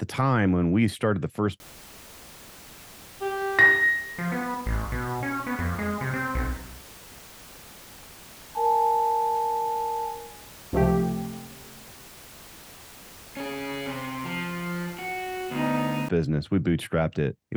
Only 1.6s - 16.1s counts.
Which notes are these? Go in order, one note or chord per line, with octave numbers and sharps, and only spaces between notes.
G4
A#6
F3
B3
A1
B2
C#4
B3
F2
G#3
C3
C4
B1
A#4 G#5 A5
C#2 C3 F3 A3 G4
C#4 G#4
C3
F3
F#4
D2 B3 D#4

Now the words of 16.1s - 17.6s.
business, we bootstrapped it. It